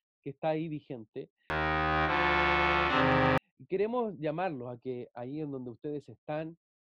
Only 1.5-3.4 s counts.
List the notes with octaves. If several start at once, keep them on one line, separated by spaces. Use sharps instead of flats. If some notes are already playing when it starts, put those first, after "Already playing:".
Already playing: D#2 D#3
D2 D3 F3
E2 C3 D#3 C4 D4